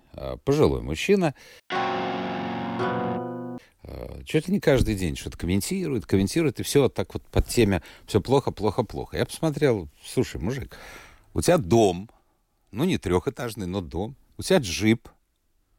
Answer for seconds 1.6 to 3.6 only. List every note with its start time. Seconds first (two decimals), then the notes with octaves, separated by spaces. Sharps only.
1.72 F#2 A#2 C4 F#4
2.79 B2 F3 B3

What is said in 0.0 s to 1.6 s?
э, пожилой мужчина,